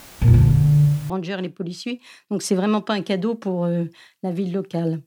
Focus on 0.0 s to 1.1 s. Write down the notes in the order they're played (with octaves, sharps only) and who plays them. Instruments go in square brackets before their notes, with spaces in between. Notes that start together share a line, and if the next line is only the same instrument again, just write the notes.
[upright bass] A#2
F2
D3